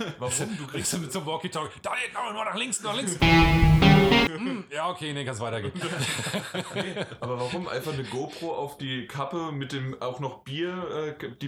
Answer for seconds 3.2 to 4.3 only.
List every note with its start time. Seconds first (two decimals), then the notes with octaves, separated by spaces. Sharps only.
3.22 C#3 E3
3.42 D#3
3.62 D#3
3.82 C#3 G3
4.12 A#3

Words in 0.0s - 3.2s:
Warum? Du Kriegst du mit so einem Walkie-Talkie, Daniel, no, nur nach links, nach links.